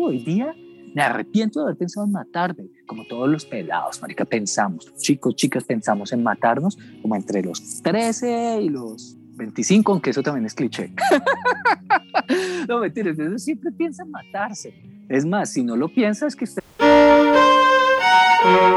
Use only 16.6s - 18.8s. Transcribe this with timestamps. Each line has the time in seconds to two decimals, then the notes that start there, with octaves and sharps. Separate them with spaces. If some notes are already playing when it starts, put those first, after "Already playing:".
16.80 D4 A#4
17.33 C5
18.01 F#5 A#5
18.42 F#3 A#4